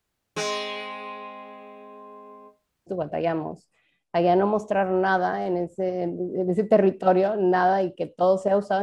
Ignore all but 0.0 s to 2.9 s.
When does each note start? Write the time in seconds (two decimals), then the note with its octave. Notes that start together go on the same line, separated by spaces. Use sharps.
0.36 G#3 C4